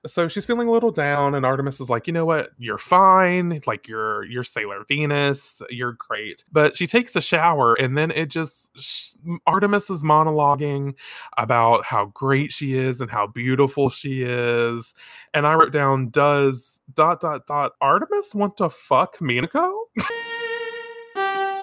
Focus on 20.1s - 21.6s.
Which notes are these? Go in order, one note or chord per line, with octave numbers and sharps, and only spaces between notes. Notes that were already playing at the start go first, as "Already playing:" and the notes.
Already playing: A#4
G4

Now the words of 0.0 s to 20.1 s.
So she's feeling a little down, and Artemis is like, you know what? You're fine. Like you're you're Sailor Venus. You're great. But she takes a shower, and then it just sh- Artemis is monologuing about how great she is and how beautiful she is. And I wrote down, does dot dot dot Artemis want to fuck Minako?